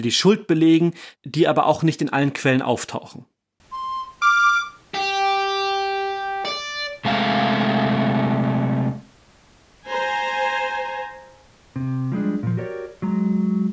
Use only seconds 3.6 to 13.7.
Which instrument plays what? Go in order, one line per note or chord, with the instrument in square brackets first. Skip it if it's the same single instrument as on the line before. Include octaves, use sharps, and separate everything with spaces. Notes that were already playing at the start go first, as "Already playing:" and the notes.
[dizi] C6
[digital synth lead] D6 [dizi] F6
[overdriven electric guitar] G4
D5
[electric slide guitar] C3 G#3 A3 F5
[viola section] C5 G#5 A#5
[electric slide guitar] C3
F3 G3 G#3 D4
A#2 F3
F#4 G4 A#4 C#5 D5
F#3 G#3 A#5